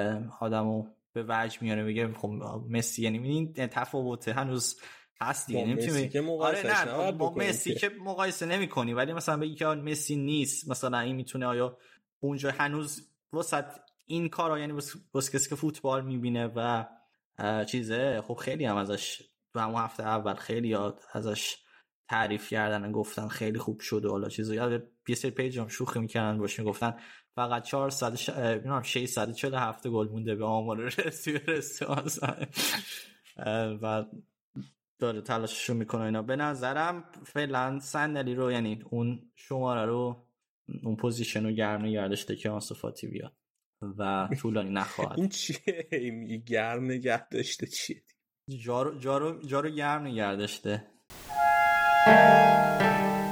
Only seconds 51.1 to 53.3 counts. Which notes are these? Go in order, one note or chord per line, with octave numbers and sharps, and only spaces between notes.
F5 G#5
D#3 G3 A3
G3 A4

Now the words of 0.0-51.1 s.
آدمو به وجه میاره. میگه خب مسی یعنی این تفاوته هنوز هست دیگه. نمی‌تونی که آره نه با مسی که. مقایسه نمی‌کنی. ولی مثلا بگی که مسی نیست مثلا این می‌تونه آیا اونجا هنوز وسط این کارا یعنی واسه کسی که فوتبال می‌بینه و چیزه؟ خب خیلی هم ازش تو همون هفته اول خیلی ازش تعریف کردن گفتن خیلی خوب شد و حالا چیزا. یاد یه سری پیج هم شوخی می‌کردن باش می‌گفتن فقط 400 ش... 647 گل مونده به آمار رسی رسی و داره تلاششو می‌کنه اینا. به نظرم فعلا صندلی رو یعنی اون شماره رو اون پوزیشن رو گرم نگردش که آنصفاتی بیاد و طولانی نخواهد این چیه؟ میگه گرم نگه داشته چیه؟ جارو, جارو, جارو گرم نگه داشته.